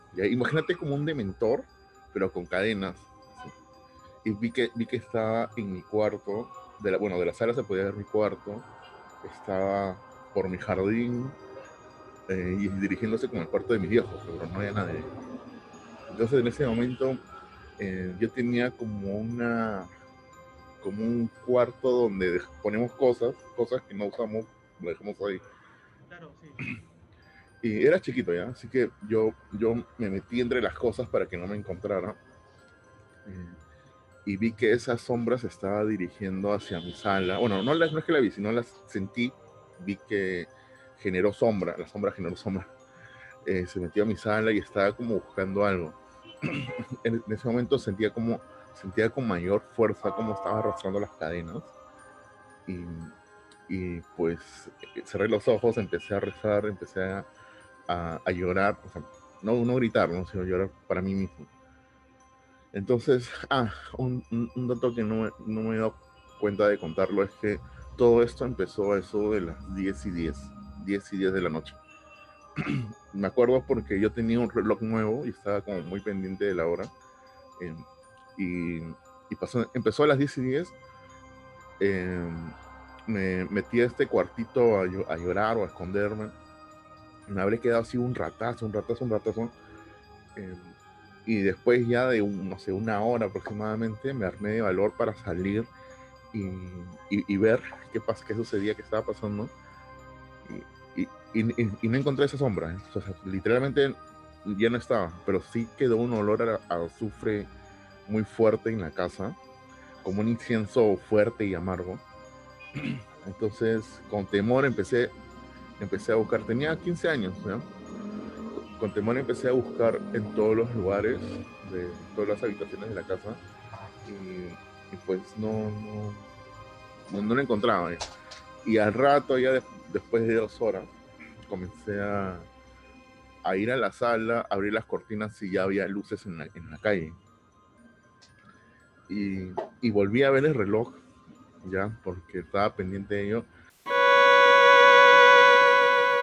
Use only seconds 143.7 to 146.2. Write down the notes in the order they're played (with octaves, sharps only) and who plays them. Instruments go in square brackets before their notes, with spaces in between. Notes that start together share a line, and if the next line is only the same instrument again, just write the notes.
[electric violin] B4 C#5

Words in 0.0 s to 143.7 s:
Imagínate como un dementor, pero con cadenas. así. Y vi que, vi que estaba en mi cuarto, de la, bueno, de la sala se podía ver mi cuarto, estaba por mi jardín eh, y dirigiéndose como al cuarto de mis viejos, pero no había nadie. Entonces en ese momento eh, yo tenía como una como un cuarto donde ponemos cosas, cosas que no usamos, lo dejamos ahí. Claro, sí. Y era chiquito ya, así que yo, yo me metí entre las cosas para que no me encontrara. Eh, y vi que esa sombra se estaba dirigiendo hacia mi sala. Bueno, no, no es que la vi, sino la sentí. Vi que generó sombra, la sombra generó sombra. Eh, se metió a mi sala y estaba como buscando algo. en, ese momento sentía como, sentía con mayor fuerza como estaba arrastrando las cadenas. Y, y pues cerré los ojos, empecé a rezar, empecé a, llorar, no, no gritar, ¿no? sino llorar para mí mismo. Entonces, ah, un, dato que no, me he dado cuenta de contarlo es que todo esto empezó a eso de las 10 y 10, 10 y 10 de la noche. me acuerdo porque yo tenía un reloj nuevo y estaba como muy pendiente de la hora. Eh, y, pasó, empezó a las 10 y 10. Eh, me metí a este cuartito a, a llorar o a esconderme me habré quedado así un ratazo, un ratazo, un ratazo. Eh, y después ya de, no sé, una hora aproximadamente, me armé de valor para salir y, y, ver qué, pasa, qué sucedía, qué estaba pasando. Y, y no encontré esa sombra. ¿eh? O sea, literalmente ya no estaba, pero sí quedó un olor a, a azufre muy fuerte en la casa, como un incienso fuerte y amargo. Entonces, con temor empecé empecé a buscar, tenía 15 años, con temor empecé a buscar en todos los lugares, de todas las habitaciones de la casa, y, pues no, no, no, lo encontraba. ¿eh? Y al rato, ya después de dos horas, comencé a, a, ir a la sala, abrir las cortinas y ya había luces en la, en la calle. Y, y volví a ver el reloj, ya, porque estaba pendiente de ello